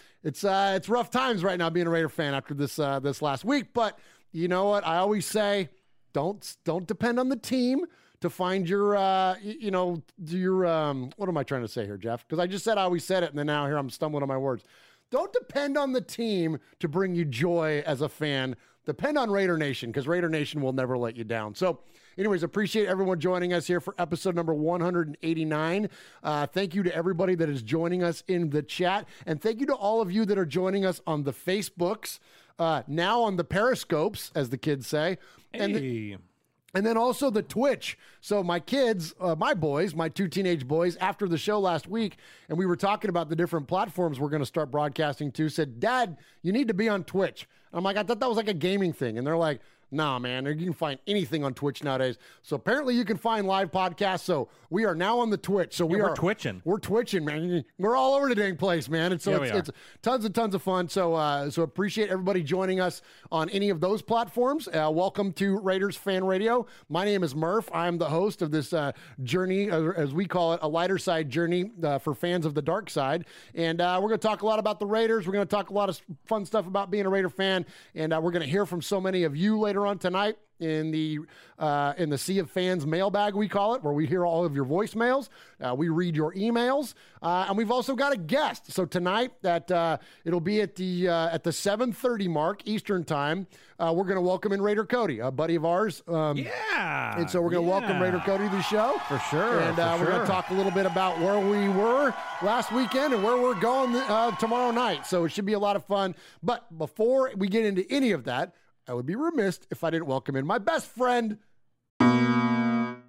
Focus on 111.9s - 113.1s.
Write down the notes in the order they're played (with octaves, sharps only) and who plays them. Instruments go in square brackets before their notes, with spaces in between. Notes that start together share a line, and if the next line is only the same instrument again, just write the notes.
[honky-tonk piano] B2 [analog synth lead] A#3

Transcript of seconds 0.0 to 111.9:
it's uh, it's rough times right now being a Raider fan after this uh, this last week. But you know what? I always say, don't don't depend on the team to find your uh, you know your um, what am I trying to say here, Jeff? Because I just said I always said it, and then now here I'm stumbling on my words. Don't depend on the team to bring you joy as a fan. Depend on Raider Nation because Raider Nation will never let you down. So, anyways, appreciate everyone joining us here for episode number 189. Uh, thank you to everybody that is joining us in the chat. And thank you to all of you that are joining us on the Facebooks, uh, now on the Periscopes, as the kids say. And the- Hey. And then also the Twitch. So my kids, uh, my boys, my two teenage boys, after the show last week, and we were talking about the different platforms we're going to start broadcasting to, said, "Dad, you need to be on Twitch." And I'm like, I thought that was like a gaming thing, and they're like. Nah, man, you can find anything on Twitch nowadays. So apparently, you can find live podcasts. So we are now on the Twitch. So we Yeah, we're are twitching. We're twitching, man. We're all over the dang place, man. And so Yeah, it's, it's tons and tons of fun. So uh, so appreciate everybody joining us on any of those platforms. Uh, welcome to Raiders Fan Radio. My name is Murph. I am the host of this uh, journey, uh, as we call it, a lighter side journey uh, for fans of the dark side. And uh, we're going to talk a lot about the Raiders. We're going to talk a lot of fun stuff about being a Raider fan, and uh, we're going to hear from so many of you later on tonight in the uh, in the Sea of Fans mailbag we call it, where we hear all of your voicemails. Uh, we read your emails, uh, and we've also got a guest. So tonight, that uh, it'll be at the uh, at the seven thirty mark Eastern time. Uh, we're going to welcome in Raider Cody, a buddy of ours. Um, Yeah. and so we're going to welcome yeah. Raider Cody to the show For sure, and for uh, we're going to talk a little bit about where we were last weekend and where we're going uh, tomorrow night. So it should be a lot of fun. But before we get into any of that, I would be remiss if I didn't welcome in my best friend,